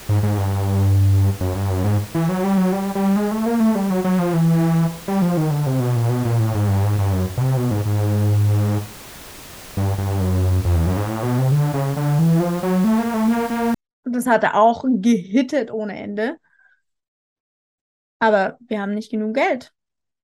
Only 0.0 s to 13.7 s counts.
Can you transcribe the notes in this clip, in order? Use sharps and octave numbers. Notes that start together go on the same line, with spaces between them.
G#2
G#2
G2
F#2
G2
F#2
G#2
E3
F#3
G3
F#3
G3
G3
G#3
A3
A#3
A3
G3
F#3
F#3
F3
E3
G3
F3
D#3
D3
C3
B2
A#2
B2
A#2
A2
G#2
G2
G#2
G2
F#2
B2
C3
B2
G#2
G#2
G2
G2
F#2
F2
E2
F#2
G#2
A2
B2
C3
D3
C#3
D3
E3
F3
F#3
A3
A#3
A3
A#3
A#3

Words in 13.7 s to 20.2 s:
das hatte auch gehittet ohne Ende. Aber wir haben nicht genug Geld.